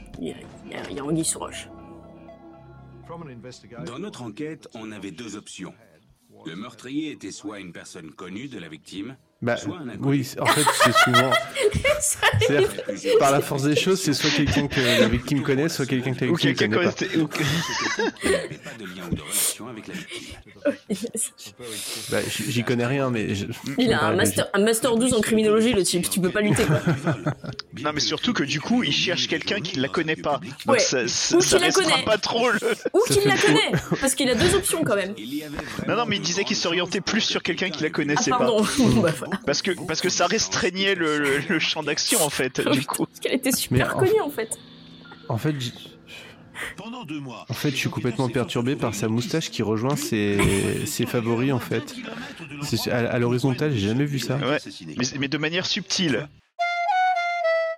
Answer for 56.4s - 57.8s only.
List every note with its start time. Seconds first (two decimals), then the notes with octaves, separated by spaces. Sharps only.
56.59 F5
56.86 G#5
56.91 F#5
57.14 F5
57.42 E5